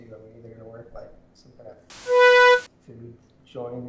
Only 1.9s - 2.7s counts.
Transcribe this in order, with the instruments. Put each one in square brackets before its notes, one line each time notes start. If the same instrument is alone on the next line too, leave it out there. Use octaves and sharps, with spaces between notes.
[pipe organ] B4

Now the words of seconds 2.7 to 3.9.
food joint